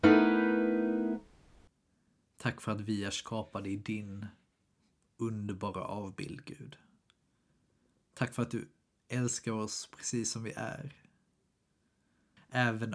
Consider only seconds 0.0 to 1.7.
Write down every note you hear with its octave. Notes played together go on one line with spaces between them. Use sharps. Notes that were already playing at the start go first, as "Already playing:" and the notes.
A3 B3 D#4 E4 A#4 B4